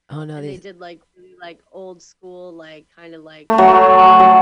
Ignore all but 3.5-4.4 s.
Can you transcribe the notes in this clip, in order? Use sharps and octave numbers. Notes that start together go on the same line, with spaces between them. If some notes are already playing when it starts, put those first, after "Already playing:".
Already playing: A3
F#3
F#3